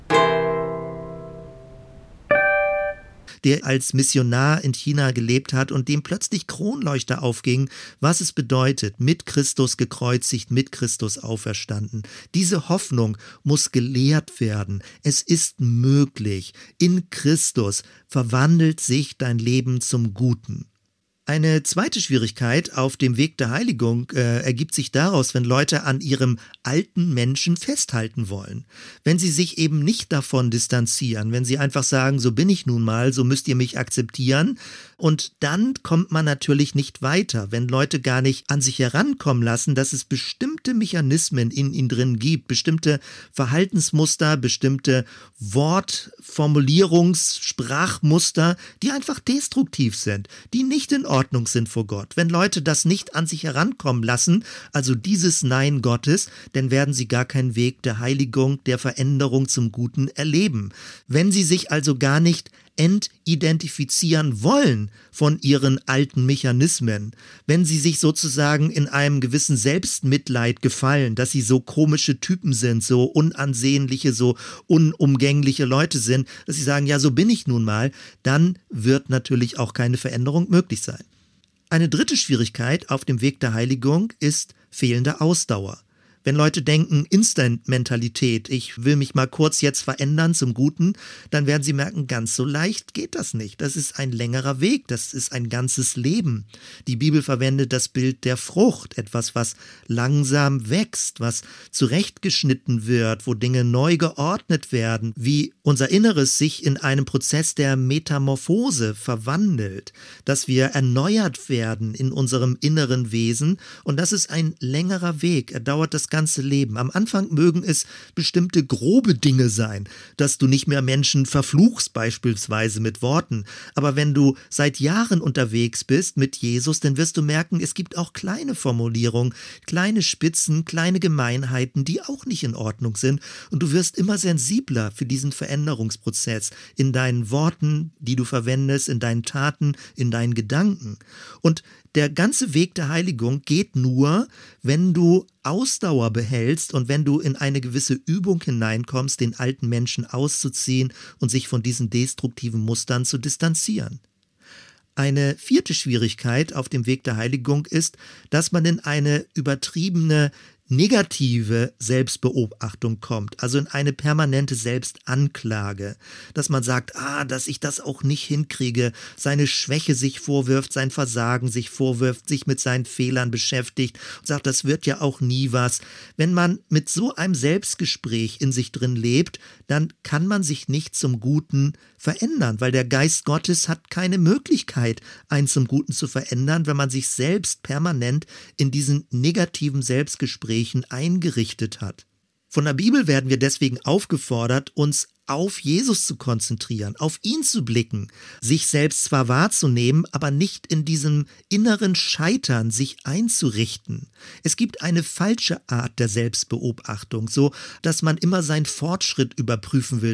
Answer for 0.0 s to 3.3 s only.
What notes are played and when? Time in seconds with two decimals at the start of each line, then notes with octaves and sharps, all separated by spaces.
0.10 C3 E3 A#4 C5
2.31 D5 G5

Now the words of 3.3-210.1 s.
der als Missionar in China gelebt hat und dem plötzlich Kronleuchter aufging, was es bedeutet, mit Christus gekreuzigt, mit Christus auferstanden. Diese Hoffnung muss gelehrt werden. Es ist möglich. In Christus verwandelt sich dein Leben zum Guten. Eine zweite Schwierigkeit auf dem Weg der Heiligung äh, ergibt sich daraus, wenn Leute an ihrem alten Menschen festhalten wollen. Wenn sie sich eben nicht davon distanzieren, wenn sie einfach sagen, so bin ich nun mal, so müsst ihr mich akzeptieren. Und dann kommt man natürlich nicht weiter, wenn Leute gar nicht an sich herankommen lassen, dass es bestimmte Mechanismen in ihnen drin gibt, bestimmte Verhaltensmuster, bestimmte Wortformulierungs-, Sprachmuster, die einfach destruktiv sind, die nicht in sind vor Gott. Wenn Leute das nicht an sich herankommen lassen, also dieses Nein Gottes, dann werden sie gar keinen Weg der Heiligung, der Veränderung zum Guten erleben. Wenn sie sich also gar nicht entidentifizieren wollen von ihren alten Mechanismen, wenn sie sich sozusagen in einem gewissen Selbstmitleid gefallen, dass sie so komische Typen sind, so unansehnliche, so unumgängliche Leute sind, dass sie sagen, ja, so bin ich nun mal, dann wird natürlich auch keine Veränderung möglich sein. Eine dritte Schwierigkeit auf dem Weg der Heiligung ist fehlende Ausdauer. Wenn Leute denken, Instant-Mentalität, ich will mich mal kurz jetzt verändern zum Guten, dann werden sie merken, ganz so leicht geht das nicht. Das ist ein längerer Weg, das ist ein ganzes Leben. Die Bibel verwendet das Bild der Frucht, etwas, was langsam wächst, was zurechtgeschnitten wird, wo Dinge neu geordnet werden, wie unser Inneres sich in einem Prozess der Metamorphose verwandelt, dass wir erneuert werden in unserem inneren Wesen und das ist ein längerer Weg. Er dauert das ganze Leben. Am Anfang mögen es bestimmte grobe Dinge sein, dass du nicht mehr Menschen verfluchst beispielsweise mit Worten. Aber wenn du seit Jahren unterwegs bist mit Jesus, dann wirst du merken, es gibt auch kleine Formulierungen, kleine Spitzen, kleine Gemeinheiten, die auch nicht in Ordnung sind. Und du wirst immer sensibler für diesen Veränderungsprozess in deinen Worten, die du verwendest, in deinen Taten, in deinen Gedanken. Und der ganze Weg der Heiligung geht nur, wenn du Ausdauer behältst und wenn du in eine gewisse Übung hineinkommst, den alten Menschen auszuziehen und sich von diesen destruktiven Mustern zu distanzieren. Eine vierte Schwierigkeit auf dem Weg der Heiligung ist, dass man in eine übertriebene negative Selbstbeobachtung kommt, also in eine permanente Selbstanklage, dass man sagt, ah, dass ich das auch nicht hinkriege, seine Schwäche sich vorwirft, sein Versagen sich vorwirft, sich mit seinen Fehlern beschäftigt und sagt, das wird ja auch nie was. Wenn man mit so einem Selbstgespräch in sich drin lebt, dann kann man sich nicht zum Guten verändern, weil der Geist Gottes hat keine Möglichkeit, einen zum Guten zu verändern, wenn man sich selbst permanent in diesen negativen Selbstgespräch Gesprächen eingerichtet hat. Von der Bibel werden wir deswegen aufgefordert, uns auf Jesus zu konzentrieren, auf ihn zu blicken, sich selbst zwar wahrzunehmen, aber nicht in diesem inneren Scheitern sich einzurichten. Es gibt eine falsche Art der Selbstbeobachtung, so dass man immer seinen Fortschritt überprüfen will,